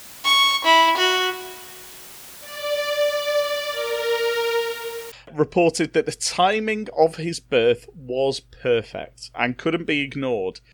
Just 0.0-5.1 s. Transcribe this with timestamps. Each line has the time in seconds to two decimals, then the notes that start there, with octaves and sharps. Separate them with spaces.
0.25 C#6
0.65 E4
0.97 F#4
2.40 D5
3.70 A#4